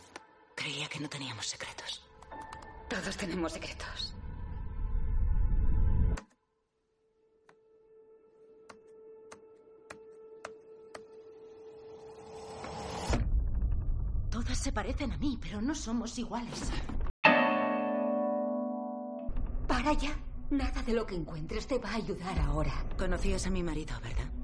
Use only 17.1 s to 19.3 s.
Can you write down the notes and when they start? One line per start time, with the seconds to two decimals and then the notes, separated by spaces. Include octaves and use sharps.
17.25 A3 B3 D4 C#5 D#5 A5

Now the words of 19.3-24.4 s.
Para ya. Nada de lo que encuentres te va a ayudar ahora. Conocías a mi marido, ¿verdad?